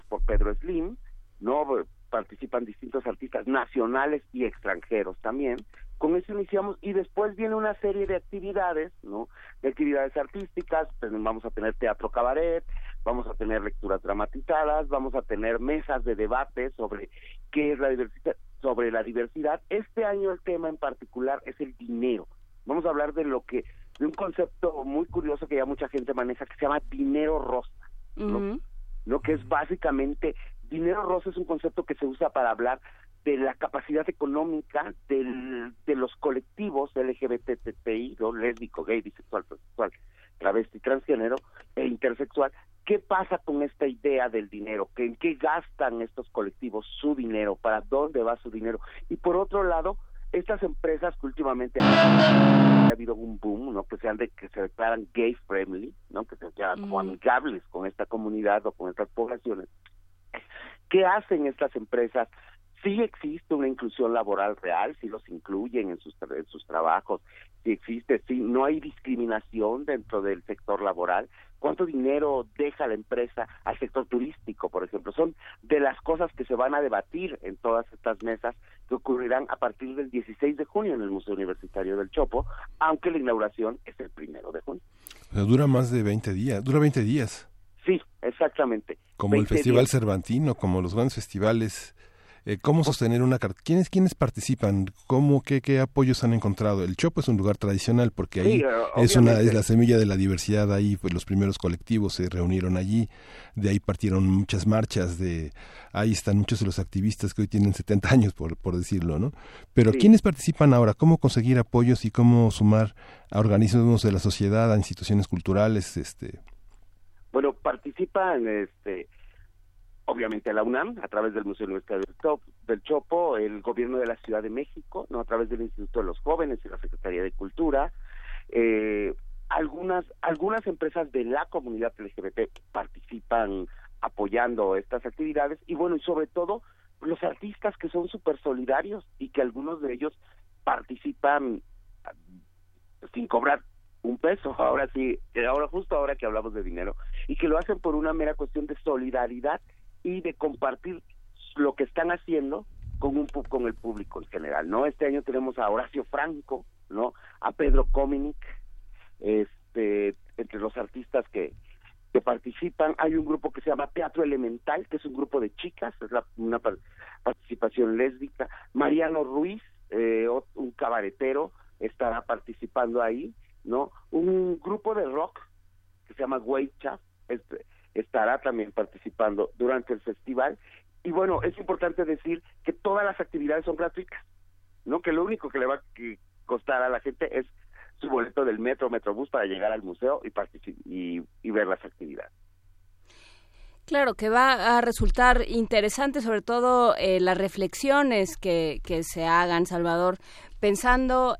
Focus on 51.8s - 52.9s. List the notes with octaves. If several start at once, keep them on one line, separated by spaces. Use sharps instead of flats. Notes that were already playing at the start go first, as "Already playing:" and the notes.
Already playing: C#3 G#3 C#4 E4
E5
D#5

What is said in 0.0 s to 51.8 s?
por Pedro Slim, ¿no? Participan distintos artistas nacionales y extranjeros también. Con eso iniciamos y después viene una serie de actividades, ¿no? De actividades artísticas, pues, vamos a tener teatro cabaret, vamos a tener lecturas dramatizadas, vamos a tener mesas de debate sobre qué es la diversidad, sobre la diversidad. Este año el tema en particular es el dinero. Vamos a hablar de lo que de un concepto muy curioso que ya mucha gente maneja que se llama dinero rosa, ¿no? Lo que es básicamente dinero rosa es un concepto que se usa para hablar de la capacidad económica del, de los colectivos LGBTI, ¿no? lésbico, gay, bisexual, sexual, travesti, transgénero e intersexual ¿Qué pasa con esta idea del dinero? ¿En qué gastan estos colectivos su dinero? ¿Para dónde va su dinero? Y por otro lado, estas empresas que últimamente